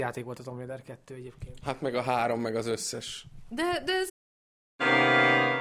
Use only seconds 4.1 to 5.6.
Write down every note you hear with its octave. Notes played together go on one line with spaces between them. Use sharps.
C3 D#3 A#3 B3 C#4 F5